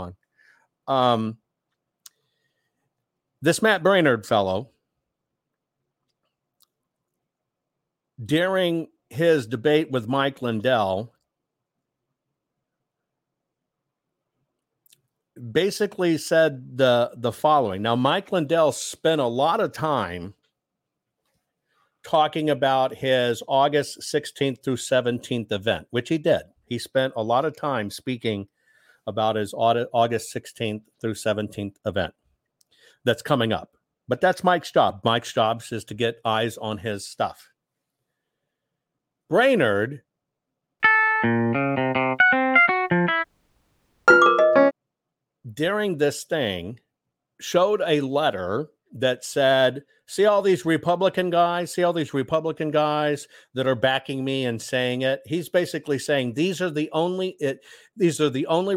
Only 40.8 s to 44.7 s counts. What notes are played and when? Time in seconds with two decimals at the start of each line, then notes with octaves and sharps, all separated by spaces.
40.84 A4
41.24 A#2
41.55 C#3
41.77 C3
41.95 C3
42.20 F#5
42.32 C4
42.55 F5
42.69 F#4
42.91 F3
43.08 E4
44.08 F4 B4 F6
44.22 A#4 D6
44.39 D#5
44.56 C#4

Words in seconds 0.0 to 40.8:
on. Um, this Matt Braynard fellow, during his debate with Mike Lindell, basically said the the following. Now, Mike Lindell spent a lot of time talking about his August 16th through 17th event, which he did. He spent a lot of time speaking about his August 16th through 17th event that's coming up. But that's Mike's job. Mike's job is to get eyes on his stuff. Braynard,